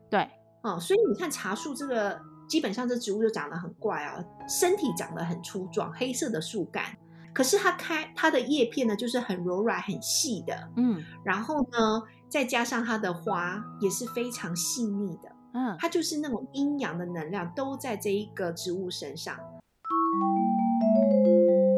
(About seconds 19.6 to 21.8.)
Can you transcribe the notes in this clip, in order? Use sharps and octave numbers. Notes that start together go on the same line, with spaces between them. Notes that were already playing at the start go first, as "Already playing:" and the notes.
E6
E4 C#6
C#6
G3
G5
A#3
A#3
G#3 E5
C#5
G#3
C5
F4 C5
G3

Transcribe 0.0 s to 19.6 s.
对，哦、嗯，所以你看茶树这个，基本上这植物就长得很怪哦，身体长得很粗壮，黑色的树干。可是它开它的叶片呢，就是很柔软、很细的，嗯，然后呢，再加上它的花也是非常细腻的，嗯，它就是那种阴阳的能量都在这一个植物身上，